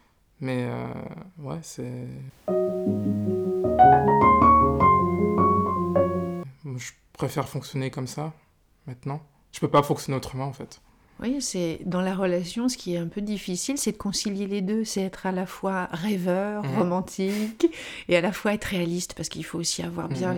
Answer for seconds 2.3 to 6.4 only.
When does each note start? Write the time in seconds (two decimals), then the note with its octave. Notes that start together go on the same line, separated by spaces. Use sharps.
2.48 F#3 D#5
2.67 F#3
2.86 G#2
3.05 G#2
3.25 F#3
3.44 F#3
3.64 D#2 D#5
3.79 C#3 F#5
3.92 G#5
4.03 G#3 A#5
4.21 D#2 C6
4.41 D#2 C#6
4.61 C#3
4.80 F#2 C6
4.99 F3
5.18 G#3
5.37 F#2 C#6
5.56 F#2
5.66 C6
5.76 F3
5.96 F#2 C#5
6.15 F3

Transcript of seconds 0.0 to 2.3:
mais euh, ouais, c'est,